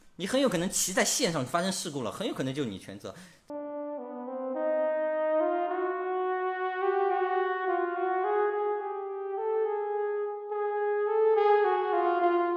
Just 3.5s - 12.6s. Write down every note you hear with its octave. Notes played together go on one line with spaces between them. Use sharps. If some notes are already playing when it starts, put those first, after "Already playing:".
Already playing: D4
B3
C4
D#4
F4
F#4
G4
F#4
F4
F#4
G#4
G#4
G4
A4
G#4
G#4
A4
G#4
F#4
F4
F4